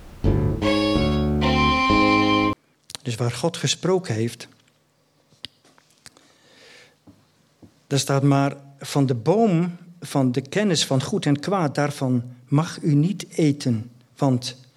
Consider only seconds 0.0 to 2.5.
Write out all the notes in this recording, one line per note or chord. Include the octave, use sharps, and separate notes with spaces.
G1 D2 A2
G#2 C#5
D2
C4
G#2